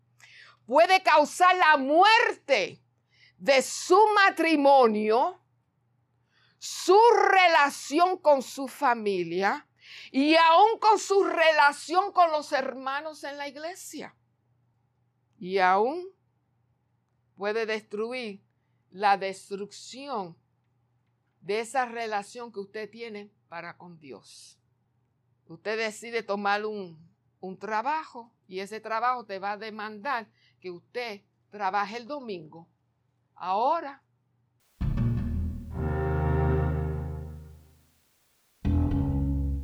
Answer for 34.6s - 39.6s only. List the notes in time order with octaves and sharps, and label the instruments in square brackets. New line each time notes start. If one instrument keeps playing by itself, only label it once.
[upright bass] D1 C#2
A#2 G#3
D#1 E2
[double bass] D#2 C3
[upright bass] E1 G#3
C#2 F#2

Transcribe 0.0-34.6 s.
puede causar la muerte de su matrimonio, su relación con su familia y aún con su relación con los hermanos en la iglesia. Y aún puede destruir la destrucción de esa relación que usted tiene para con Dios. Usted decide tomar un, un trabajo y ese trabajo te va a demandar que usted trabaje el domingo. Ahora